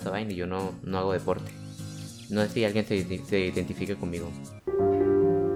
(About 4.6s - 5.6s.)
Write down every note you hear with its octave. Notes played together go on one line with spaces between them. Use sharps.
G4
G2 F4
G4
F3 F4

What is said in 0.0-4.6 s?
esa vaina y yo no, no hago deporte. No sé si alguien se, se identifique conmigo.